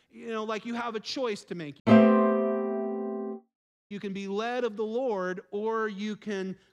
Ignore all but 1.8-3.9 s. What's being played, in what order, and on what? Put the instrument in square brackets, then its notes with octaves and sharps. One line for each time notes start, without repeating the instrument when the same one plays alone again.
[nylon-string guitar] A3 B3 C4 G4 C5 E5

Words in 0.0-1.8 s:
You know, like you have a choice to make.